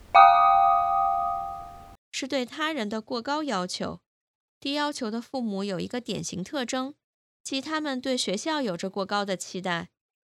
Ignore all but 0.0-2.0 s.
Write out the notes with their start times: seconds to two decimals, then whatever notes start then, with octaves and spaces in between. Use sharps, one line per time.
0.15 F5 G5 D6 D#6